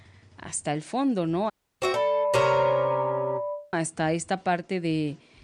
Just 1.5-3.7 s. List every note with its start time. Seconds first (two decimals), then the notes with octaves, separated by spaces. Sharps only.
1.82 C4 F#4 E5
1.94 A4 D5 B5
2.34 C3 C#4 A#4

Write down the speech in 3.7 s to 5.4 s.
Hasta esta parte de